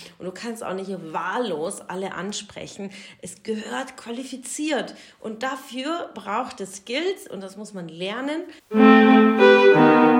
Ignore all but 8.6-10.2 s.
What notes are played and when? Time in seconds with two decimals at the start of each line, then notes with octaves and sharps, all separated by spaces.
8.74 A3 C4
9.39 G4 B4
9.73 D#3 B3